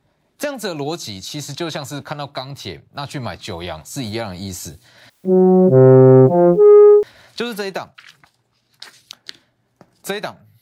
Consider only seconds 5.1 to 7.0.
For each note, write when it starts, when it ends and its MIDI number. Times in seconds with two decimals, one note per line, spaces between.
5.26 5.68 54
5.70 6.23 48
6.28 6.50 53
6.58 6.98 68